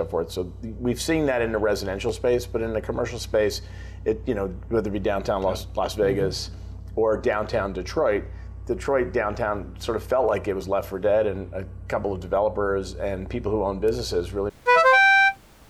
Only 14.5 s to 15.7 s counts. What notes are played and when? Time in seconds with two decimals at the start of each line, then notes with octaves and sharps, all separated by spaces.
14.67 B4
14.76 E5
14.84 C5
14.93 G5